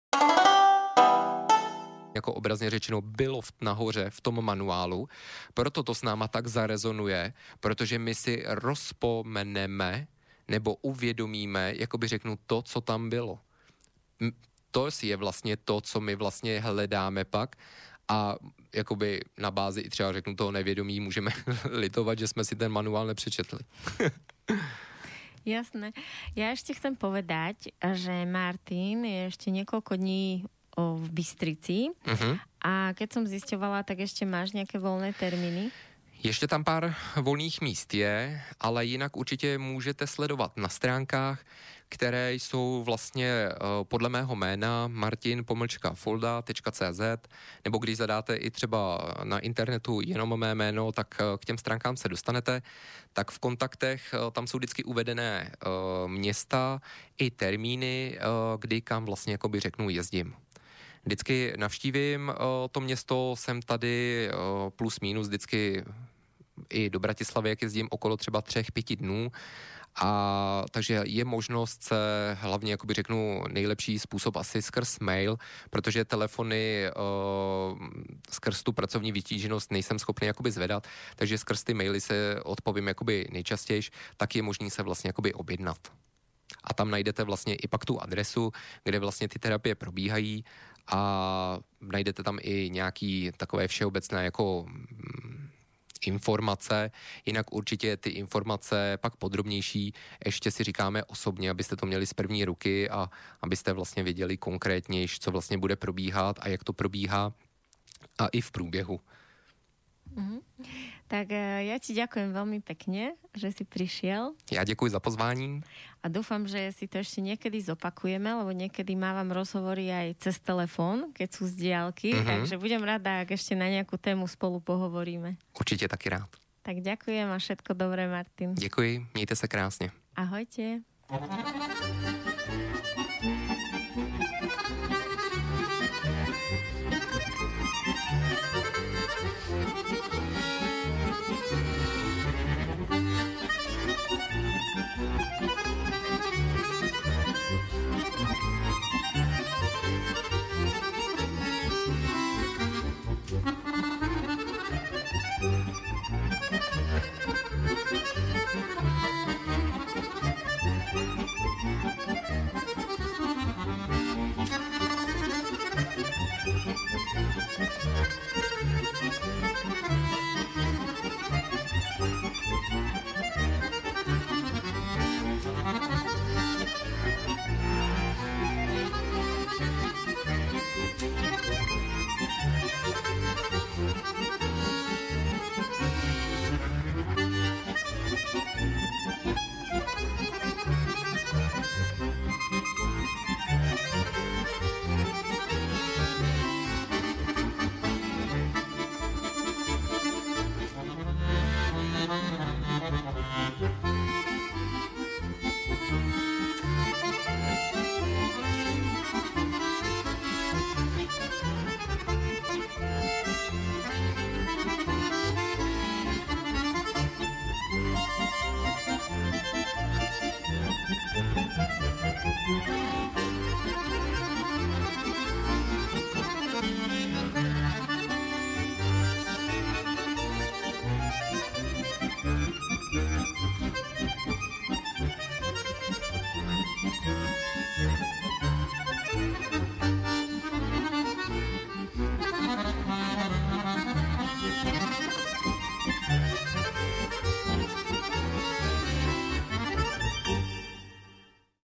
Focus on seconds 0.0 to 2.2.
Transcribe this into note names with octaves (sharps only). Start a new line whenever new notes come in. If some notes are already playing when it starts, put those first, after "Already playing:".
C#4
D4
E4
F#4
G4
E3 G3 B3
A4